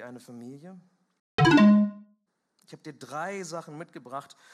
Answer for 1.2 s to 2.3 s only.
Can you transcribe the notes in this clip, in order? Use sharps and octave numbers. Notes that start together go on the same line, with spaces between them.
D3
E4
D4
G#3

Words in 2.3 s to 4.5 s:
Ich habe dir drei Sachen mitgebracht